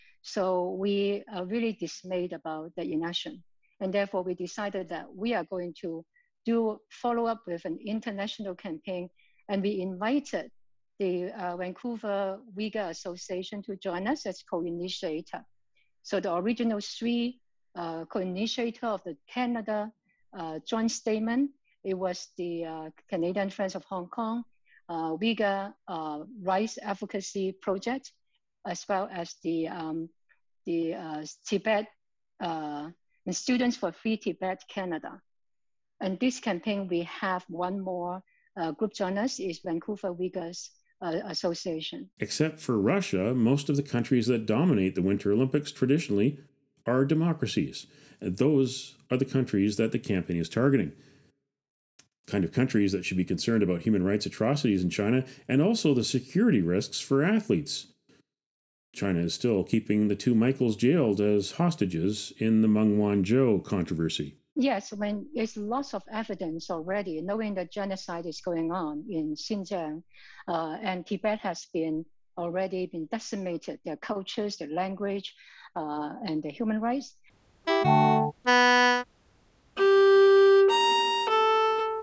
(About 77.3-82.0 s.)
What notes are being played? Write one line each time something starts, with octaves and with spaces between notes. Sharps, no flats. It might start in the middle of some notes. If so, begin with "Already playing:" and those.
E4 G4
D3 A3 F#4 F#5 G5 A5
B3
G4
A#5
A4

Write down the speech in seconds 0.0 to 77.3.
So we are really dismayed about the inaction. And therefore, we decided that we are going to do follow up with an international campaign. And we invited the uh, Vancouver Uyghur Association to join us as co-initiator. So the original three uh, co-initiator of the Canada uh, joint statement, it was the uh, Canadian Friends of Hong Kong, uh, Uyghur uh, Rights Advocacy Project, as well as the, um, the uh, Tibet Students for Free Tibet Canada. And this campaign, we have one more group join us, is Vancouver Uyghurs uh, association. Except for Russia, most of the countries that dominate the Winter Olympics traditionally are democracies. And those are the countries that the campaign is targeting. Kind of countries that should be concerned about human rights atrocities in China and also the security risks for athletes. China is still keeping the two Michaels jailed as hostages in the Meng Wanzhou controversy. Yes, when there's lots of evidence already, knowing that genocide is going on in Xinjiang, uh, and Tibet has been already been decimated, their cultures, their language, uh, and the human rights.